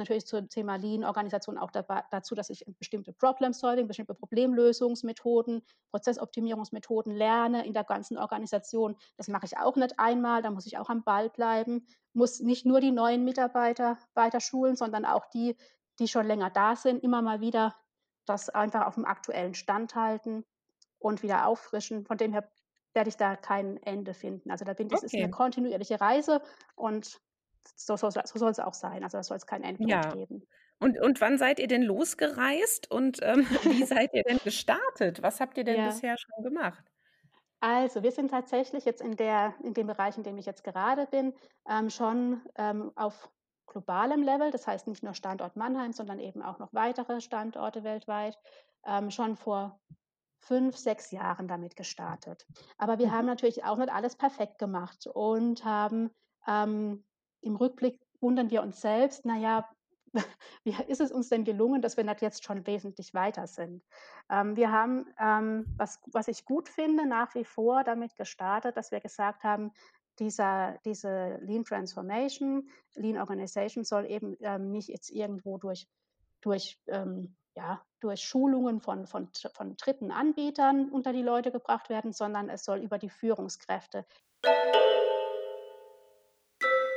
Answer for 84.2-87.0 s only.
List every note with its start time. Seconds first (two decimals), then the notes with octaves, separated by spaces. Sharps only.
84.44 B4 D5 E5 A5
84.73 G#4 A4 B4 C5 D#5 A5
86.61 C5 E6 B6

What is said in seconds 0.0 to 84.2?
natürlich zum Thema Lean-Organisation auch dazu, dass ich bestimmte Problem-Solving, bestimmte Problemlösungsmethoden, Prozessoptimierungsmethoden lerne in der ganzen Organisation. Das mache ich auch nicht einmal, da muss ich auch am Ball bleiben, muss nicht nur die neuen Mitarbeiter weiter schulen, sondern auch die, die schon länger da sind, immer mal wieder das einfach auf dem aktuellen Stand halten und wieder auffrischen. Von dem her werde ich da kein Ende finden. Also da bin ich, okay. ist eine kontinuierliche Reise und so, so, so soll es auch sein. Also da soll es keinen Endpunkt ja. geben. Und, und wann seid ihr denn losgereist und ähm, wie seid ihr denn gestartet? Was habt ihr denn ja. bisher schon gemacht? Also, wir sind tatsächlich jetzt in, der, in dem Bereich, in dem ich jetzt gerade bin, ähm, schon ähm, auf globalem Level, das heißt nicht nur Standort Mannheim, sondern eben auch noch weitere Standorte weltweit, ähm, schon vor fünf, sechs Jahren damit gestartet. Aber wir mhm. haben natürlich auch nicht alles perfekt gemacht und haben ähm, im Rückblick wundern wir uns selbst, naja, wie ist es uns denn gelungen, dass wir nicht jetzt schon wesentlich weiter sind? Ähm, wir haben, ähm, was, was ich gut finde, nach wie vor damit gestartet, dass wir gesagt haben, dieser, diese Lean Transformation, Lean Organization soll eben ähm, nicht jetzt irgendwo durch, durch, ähm, ja, durch Schulungen von, von, von dritten Anbietern unter die Leute gebracht werden, sondern es soll über die Führungskräfte